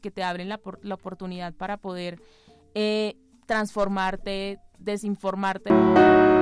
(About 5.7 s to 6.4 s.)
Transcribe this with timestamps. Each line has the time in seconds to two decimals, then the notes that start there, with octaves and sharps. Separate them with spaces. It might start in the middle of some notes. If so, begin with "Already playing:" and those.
Already playing: A2 F#3 E4
5.96 D#4 F#4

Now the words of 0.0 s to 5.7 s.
que te abren la, la oportunidad para poder eh, transformarte, desinformarte